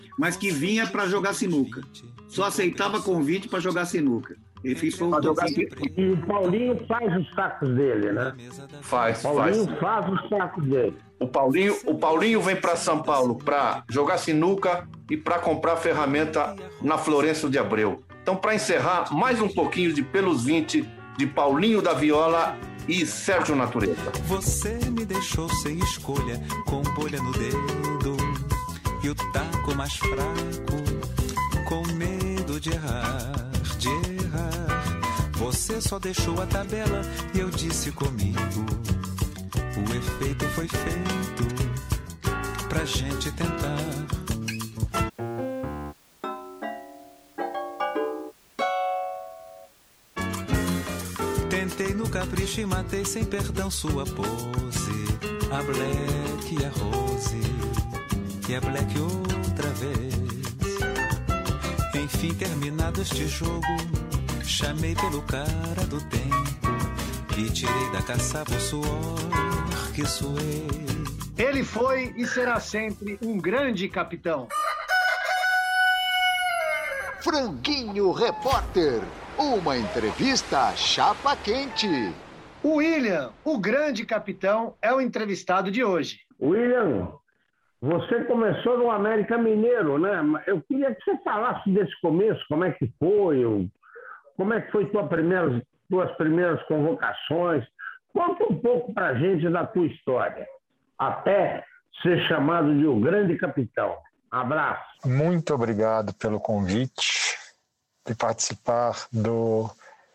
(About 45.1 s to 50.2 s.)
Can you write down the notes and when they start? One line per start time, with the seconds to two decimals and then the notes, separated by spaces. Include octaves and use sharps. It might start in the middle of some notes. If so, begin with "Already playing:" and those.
45.19 A#2
45.38 C4
45.63 D2
46.24 C#4 F#4 D#5 A#5 E6
46.62 D4 C#5 E5 F5 B5
47.38 D4 F4 A#4 C#5 E5 G5
47.54 D5 G5 C#6
47.80 C5 D5 G5 G#5 B5 D6
47.95 D4 D#4 F#4 A4 D5 B5
48.59 C#5 E5 F#5